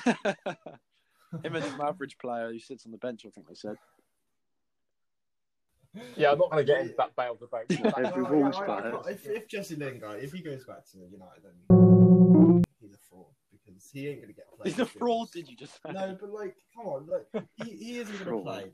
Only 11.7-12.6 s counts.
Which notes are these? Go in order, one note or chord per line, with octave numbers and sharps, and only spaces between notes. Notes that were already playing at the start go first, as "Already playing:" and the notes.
Already playing: A2 F3 F#3 F#4
A#2 F3
D#4
E4
F4